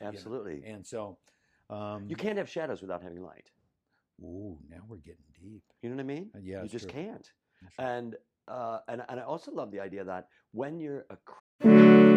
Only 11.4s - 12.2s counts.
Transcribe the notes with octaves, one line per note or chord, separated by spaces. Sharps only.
D3 F#3 A3